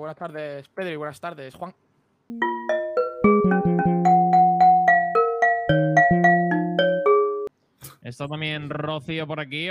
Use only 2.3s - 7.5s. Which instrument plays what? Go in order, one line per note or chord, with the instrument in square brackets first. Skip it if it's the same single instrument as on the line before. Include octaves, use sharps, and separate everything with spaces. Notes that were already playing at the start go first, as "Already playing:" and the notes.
Already playing: [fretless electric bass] A#3
[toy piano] F4
D#5
B4
[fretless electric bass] G#3 [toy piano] G#4
[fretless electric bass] F#3
[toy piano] C#4
[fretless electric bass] F3
[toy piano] C#4
[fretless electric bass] F3
[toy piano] F#5
F#5
F#5
F5
A#4
F5
[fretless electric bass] D#3 [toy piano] C#5
[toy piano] F5
[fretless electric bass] F3
[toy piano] F5
D#4
C#5
G#4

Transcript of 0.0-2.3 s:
Buenas tardes, Pedro. Y buenas tardes, Juan.